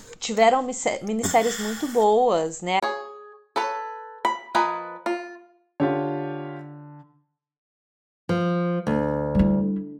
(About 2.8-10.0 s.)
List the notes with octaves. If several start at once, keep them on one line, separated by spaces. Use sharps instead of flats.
G#4 C#5
A4 B4 C#5
B5
F3 A#4 B4 D#5 G#5
F4
D3 F4 G4 C#5
F3
D2
G3 E4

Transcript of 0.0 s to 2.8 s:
tiveram minisséries muito boas, né?